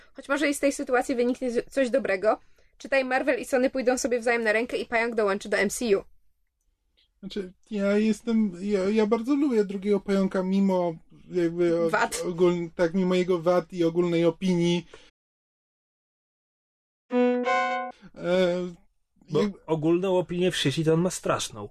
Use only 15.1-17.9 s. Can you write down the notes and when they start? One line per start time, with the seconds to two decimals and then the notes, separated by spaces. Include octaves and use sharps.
17.11 B3
17.45 C5 F#5